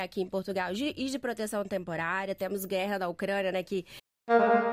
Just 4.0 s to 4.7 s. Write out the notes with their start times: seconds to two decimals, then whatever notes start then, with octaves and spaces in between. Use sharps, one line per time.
4.29 A#3
4.39 G#3
4.48 A#3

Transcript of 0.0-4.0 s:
aqui em Portugal, de, e de proteção temporária. Temos guerra da Ucrânia, né, que,